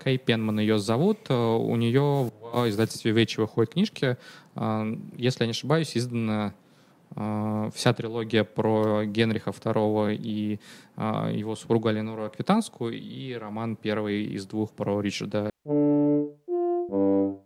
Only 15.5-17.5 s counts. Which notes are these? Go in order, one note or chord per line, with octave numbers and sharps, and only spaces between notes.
D3
F4
G2